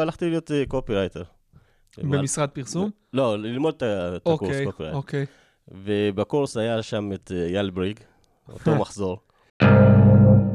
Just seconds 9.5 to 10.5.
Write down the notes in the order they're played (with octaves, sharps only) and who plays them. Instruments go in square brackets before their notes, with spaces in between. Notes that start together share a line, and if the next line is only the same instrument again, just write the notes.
[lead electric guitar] C2 G#2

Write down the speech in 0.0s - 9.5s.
והלכתי להיות אה, קופירייטר. במשרד פרסום? לא, ללמוד את הקורס קופירייטר. אוקיי. ובקורס היה שם את אה, אייל בריג, אותו מחזור,